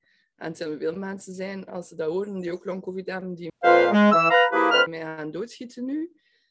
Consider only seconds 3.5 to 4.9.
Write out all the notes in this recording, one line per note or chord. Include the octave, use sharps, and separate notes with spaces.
F2 A#2 F4 B4 C5 F5
G#3
E3 E6
B4 F5 A#5
F3 A#3 E4 G4 G#4 B4
D2 C4 B4 F6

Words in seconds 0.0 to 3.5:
En het zijn veel mensen zijn, als ze dat horen, die ook long-covid hebben, die